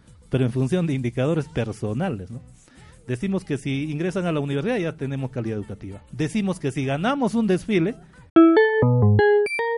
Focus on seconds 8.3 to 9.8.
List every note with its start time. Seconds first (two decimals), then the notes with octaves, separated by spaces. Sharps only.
8.36 E4
8.57 A4
8.82 B2
9.02 G#2
9.19 G#4
9.46 D7
9.59 A#4